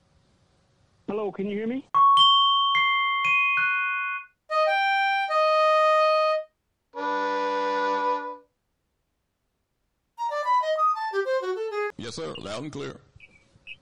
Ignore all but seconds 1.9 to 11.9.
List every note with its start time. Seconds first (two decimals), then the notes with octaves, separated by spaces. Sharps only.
1.95 C#6
2.17 G7
2.75 C7
3.25 D#7
3.57 F#6
4.51 D#5
4.67 G5
5.30 D#5
6.96 D4 B4
10.18 A#5
10.30 D5
10.44 B5
10.62 D#5
10.77 D#6
10.95 A5
11.12 G4
11.25 C5
11.41 F#4
11.56 A4
11.70 G#4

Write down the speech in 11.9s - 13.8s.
Yes, sir. Loud and clear.